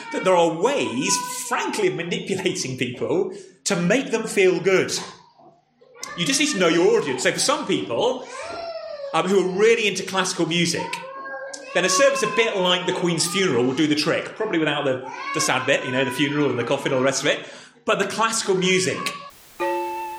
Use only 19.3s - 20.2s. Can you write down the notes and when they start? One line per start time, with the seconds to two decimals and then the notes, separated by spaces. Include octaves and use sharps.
19.60 F4 C#5 A5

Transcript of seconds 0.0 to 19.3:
that there are ways, frankly, of manipulating people to make them feel good. You just need to know your audience. So for some people um, who are really into classical music, then a service a bit like the Queen's funeral will do the trick. Probably without the, the sad bit, you know, the funeral and the coffin and all the rest of it. But the classical music,